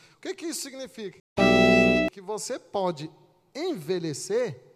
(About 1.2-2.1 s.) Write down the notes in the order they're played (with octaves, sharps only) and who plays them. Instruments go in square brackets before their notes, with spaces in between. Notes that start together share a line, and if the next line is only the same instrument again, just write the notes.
[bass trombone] B1 [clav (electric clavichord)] G3 [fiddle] E5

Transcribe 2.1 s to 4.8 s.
Que você pode envelhecer